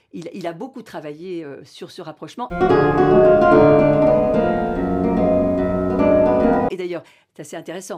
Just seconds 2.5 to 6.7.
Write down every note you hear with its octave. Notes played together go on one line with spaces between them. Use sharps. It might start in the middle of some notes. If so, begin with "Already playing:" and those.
Already playing: F3
F#4
D3 G#4
F#4
G#3
F4
F4
D3 D#4
D4
G#3
D4
B3
F3 A#3
F#2
A#3
G#3 B3
F#2
B3
G#3 D4
B3
F2 A#3
B3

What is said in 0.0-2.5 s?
Il, a beaucoup travaillé euh, sur ce rapprochement.